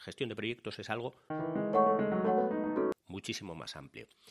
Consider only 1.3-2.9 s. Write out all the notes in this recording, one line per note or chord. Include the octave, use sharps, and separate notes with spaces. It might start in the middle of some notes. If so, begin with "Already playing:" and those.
Already playing: D#3
E3
G#3
A3 C#5 F#5 C#6
A3
G#3
F#3
A3 F#4 A4 C#5 F#5
B3
D#4
D#4
C#4 F#4 A4